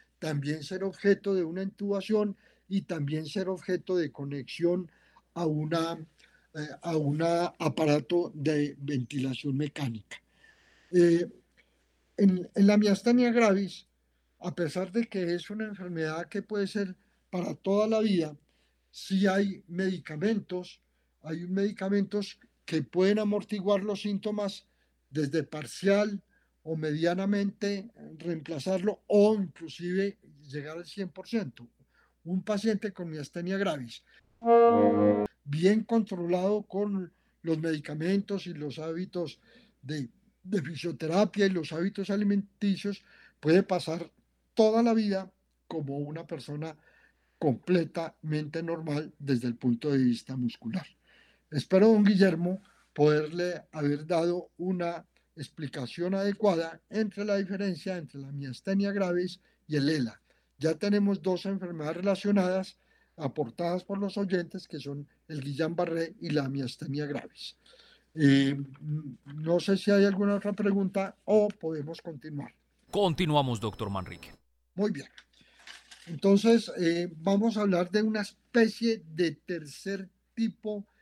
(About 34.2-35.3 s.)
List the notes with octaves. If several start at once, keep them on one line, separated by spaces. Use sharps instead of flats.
A#3
G#2
G#2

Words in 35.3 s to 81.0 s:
bien controlado con los medicamentos y los hábitos de, fisioterapia y los hábitos alimenticios, puede pasar toda la vida como una persona completamente normal desde el punto de vista muscular. Espero, don Guillermo, poderle haber dado una explicación adecuada entre la diferencia entre la miastenia gravis y el ELA. Ya tenemos dos enfermedades relacionadas aportadas por los oyentes, que son el Guillain-Barré y la miastenia gravis. Eh, no sé si hay alguna otra pregunta o podemos continuar. Continuamos, doctor Manrique. Muy bien. Entonces, eh, vamos a hablar de una especie de tercer tipo